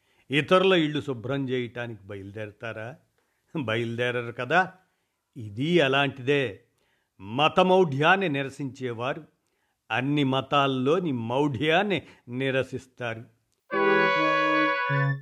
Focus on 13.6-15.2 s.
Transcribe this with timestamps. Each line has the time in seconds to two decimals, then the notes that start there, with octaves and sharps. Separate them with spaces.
13.72 E3 G#3 G4 B4 C#5
14.15 D#3 D#4
14.86 C#3 A6